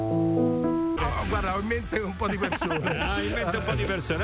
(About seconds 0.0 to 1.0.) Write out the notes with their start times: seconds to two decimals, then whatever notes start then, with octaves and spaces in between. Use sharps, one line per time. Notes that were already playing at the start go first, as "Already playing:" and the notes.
Already playing: A2
0.11 E3
0.37 B3
0.64 E4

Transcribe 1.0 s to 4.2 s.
no. Guarda, ho in mente un po' di persone. Ah, in mente un po' di persone.